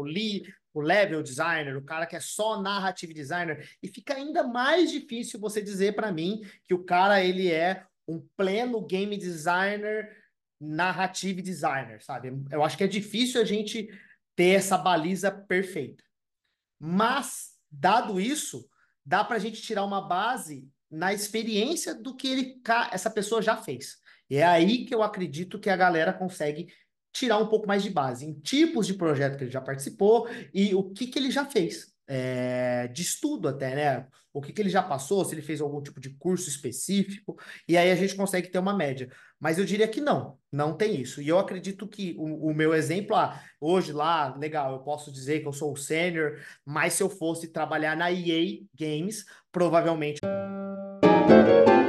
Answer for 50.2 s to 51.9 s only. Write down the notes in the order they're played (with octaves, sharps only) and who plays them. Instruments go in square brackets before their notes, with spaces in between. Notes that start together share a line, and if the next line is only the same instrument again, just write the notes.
[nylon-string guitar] G3
E3 F#3 B3 D#4 G#4 D5
E2 A3 E4 F#4 C5 E5
A#4 C#5
C4 F4 G4 B4 A5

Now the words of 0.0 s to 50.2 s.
lead, o level designer, o cara que é só narrative designer, e fica ainda mais difícil você dizer para mim que o cara ele é um pleno game designer, narrative designer, sabe? Eu acho que é difícil a gente ter essa baliza perfeita. Mas, dado isso, dá para a gente tirar uma base na experiência do que ele, essa pessoa já fez. E é aí que eu acredito que a galera consegue tirar um pouco mais de base em tipos de projeto que ele já participou e o que, que ele já fez. É, de estudo até, né? O que, que ele já passou, se ele fez algum tipo de curso específico, e aí a gente consegue ter uma média. Mas eu diria que não, não tem isso. E eu acredito que o, o meu exemplo, ah, hoje lá, legal, eu posso dizer que eu sou o sênior, mas se eu fosse trabalhar na EA Games, provavelmente